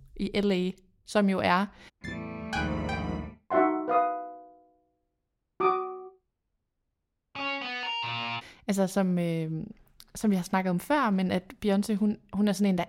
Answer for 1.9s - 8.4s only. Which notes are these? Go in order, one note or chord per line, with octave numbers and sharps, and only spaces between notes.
E2 A2 E3 G3 A3 A6 C7
D#1 A#1 D#2 G#2 G5 G#5 B5 F#6
G5
D#4 F#4 E5 F#5 C6
B4 F5 D#6
F#4 D6 D#6
C#4
B3
A#4
A#2